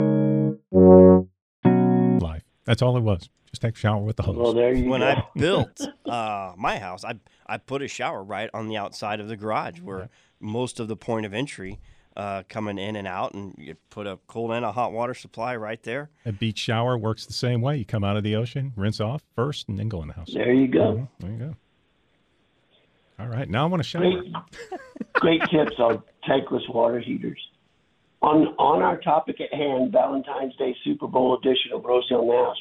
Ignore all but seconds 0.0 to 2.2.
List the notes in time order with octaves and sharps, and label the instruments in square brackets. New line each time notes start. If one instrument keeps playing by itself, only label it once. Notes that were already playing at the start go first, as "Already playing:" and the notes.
Already playing: [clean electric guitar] C#3 G#3 D#4 A#4 C#5
[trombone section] F#2 F#3
[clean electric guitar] B2 F#3 C#4 F#4